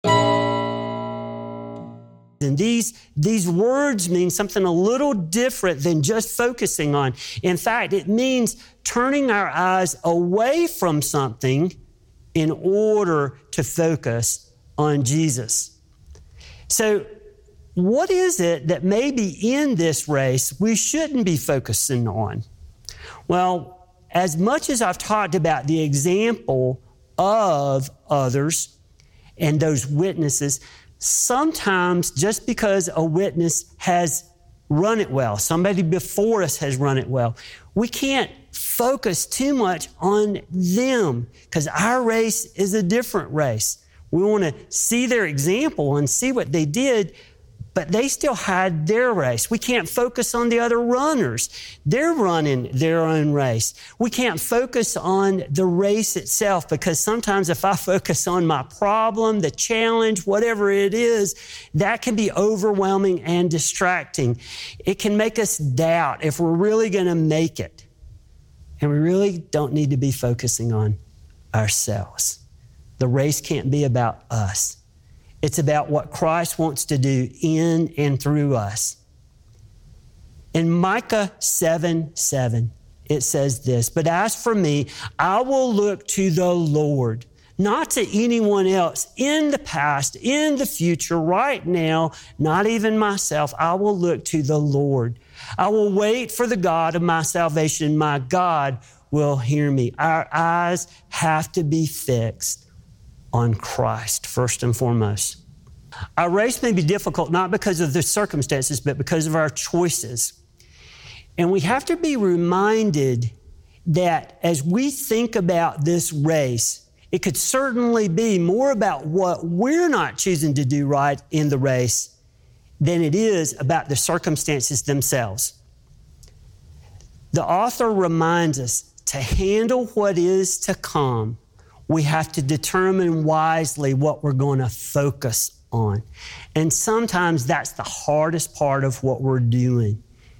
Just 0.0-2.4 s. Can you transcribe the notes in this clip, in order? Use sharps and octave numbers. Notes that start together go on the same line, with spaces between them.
A#1 B5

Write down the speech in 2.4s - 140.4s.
And these, these words mean something a little different than just focusing on. In fact, it means turning our eyes away from something in order to focus on Jesus. So, what is it that maybe in this race we shouldn't be focusing on? Well, as much as I've talked about the example of others, and those witnesses. Sometimes just because a witness has run it well, somebody before us has run it well, we can't focus too much on them because our race is a different race. We want to see their example and see what they did, but they still had their race. We can't focus on the other runners. They're running their own race. We can't focus on the race itself because sometimes if I focus on my problem, the challenge, whatever it is, that can be overwhelming and distracting. It can make us doubt if we're really going to make it. And we really don't need to be focusing on ourselves. The race can't be about us. It's about what Christ wants to do in and through us. In Micah 7 7, it says this But as for me, I will look to the Lord, not to anyone else in the past, in the future, right now, not even myself. I will look to the Lord. I will wait for the God of my salvation. My God will hear me. Our eyes have to be fixed on Christ first and foremost. Our race may be difficult not because of the circumstances, but because of our choices. And we have to be reminded that as we think about this race, it could certainly be more about what we're not choosing to do right in the race than it is about the circumstances themselves. The author reminds us to handle what is to come, we have to determine wisely what we're going to focus on. And sometimes that's the hardest part of what we're doing.